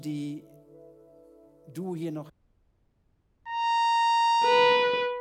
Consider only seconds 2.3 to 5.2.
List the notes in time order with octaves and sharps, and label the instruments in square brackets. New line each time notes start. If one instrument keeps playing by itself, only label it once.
[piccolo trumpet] A#5
[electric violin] B4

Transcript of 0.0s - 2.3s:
die du hier noch